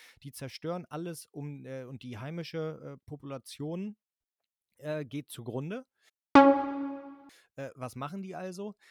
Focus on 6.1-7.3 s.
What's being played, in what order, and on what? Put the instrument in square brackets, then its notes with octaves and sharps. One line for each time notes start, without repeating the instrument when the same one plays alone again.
[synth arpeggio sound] C#4